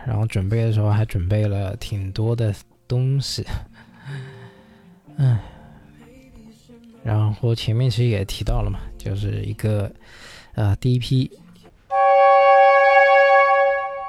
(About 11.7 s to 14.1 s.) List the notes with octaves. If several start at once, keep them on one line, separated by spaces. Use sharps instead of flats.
C#5 G5